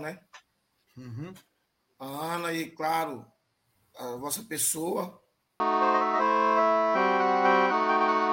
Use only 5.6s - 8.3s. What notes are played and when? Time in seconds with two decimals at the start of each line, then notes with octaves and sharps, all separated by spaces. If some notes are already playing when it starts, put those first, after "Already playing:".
Already playing: A3 D#4 F#4
5.81 C5
5.94 D#5
6.00 E5
6.13 D#5
6.19 A3 E4 C5
6.57 E5
6.94 G3 C4 F#4 G5
7.19 F#5
7.44 G5
7.69 A3 D#4 F#4 F#5
7.89 G5
8.00 G5
8.07 F#5